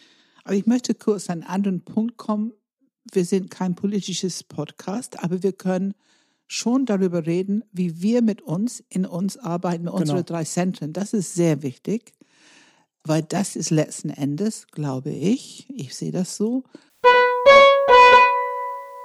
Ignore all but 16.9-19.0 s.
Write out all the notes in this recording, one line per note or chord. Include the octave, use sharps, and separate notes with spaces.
B4
C#5
B4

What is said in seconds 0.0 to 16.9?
Aber ich möchte kurz an einen anderen Punkt kommen. Wir sind kein politisches Podcast, aber wir können schon darüber reden, wie wir mit uns in uns arbeiten, mit genau. unseren drei Zentren. Das ist sehr wichtig, weil das ist letzten Endes, glaube ich, ich sehe das so,